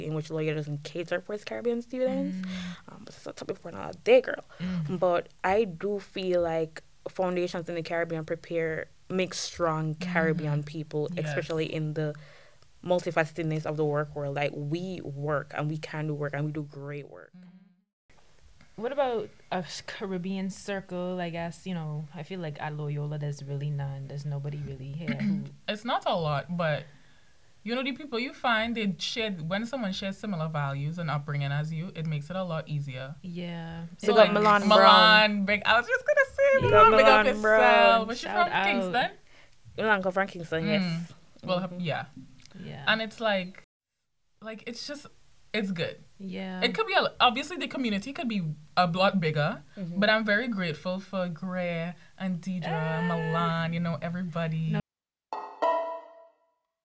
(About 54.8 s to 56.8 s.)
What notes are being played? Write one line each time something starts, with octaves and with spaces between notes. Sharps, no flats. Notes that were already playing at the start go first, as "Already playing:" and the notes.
G#3 A5
D#5 E5 B5